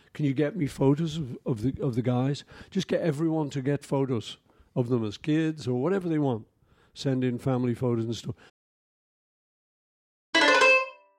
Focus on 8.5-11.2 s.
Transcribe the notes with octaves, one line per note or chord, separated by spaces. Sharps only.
E4
D4
C5
B4
C5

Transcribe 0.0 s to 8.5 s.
Can you get me photos of, of the of the guys? Just get everyone to get photos of them as kids or whatever they want. Send in family photos and stuff.